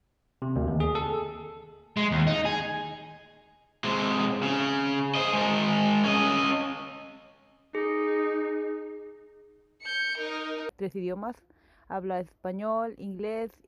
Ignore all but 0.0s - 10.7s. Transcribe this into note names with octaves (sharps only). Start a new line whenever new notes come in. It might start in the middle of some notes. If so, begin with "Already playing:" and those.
C3
D2
D#2
G#4
A4
G#3
D#2
D#4
G#4
C3 G#3
C#3
C5 D#5
G#3 A#4
C#4 D#5
D#4 G#4
G6 C#7
D#4 A#4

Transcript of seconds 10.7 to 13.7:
tres idiomas. Habla español, inglés